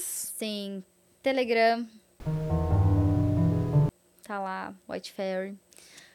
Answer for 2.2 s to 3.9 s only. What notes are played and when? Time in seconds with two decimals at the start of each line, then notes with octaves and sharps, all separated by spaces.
2.25 D#3
2.49 E2
2.70 G2
2.83 B4
2.97 D#5
3.14 B2
3.37 E3
3.51 G#4
3.73 D3